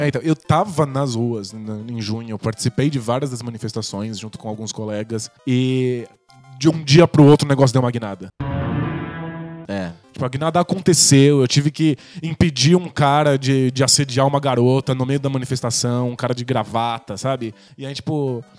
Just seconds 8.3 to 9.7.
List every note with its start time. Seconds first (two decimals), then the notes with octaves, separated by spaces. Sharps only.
8.40 C#3
8.51 F2
8.61 A#2
8.72 D3
8.83 E3